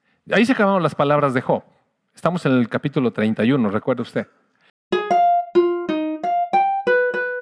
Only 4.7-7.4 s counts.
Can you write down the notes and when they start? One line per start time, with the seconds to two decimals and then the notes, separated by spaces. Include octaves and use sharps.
4.92 G#4
5.11 F5
5.55 F4
5.89 D#4
6.23 F5
6.53 G5
6.87 B4
7.14 B4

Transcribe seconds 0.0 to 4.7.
ahí se acabaron las palabras de Job. Estamos en el capítulo 31, recuerda usted.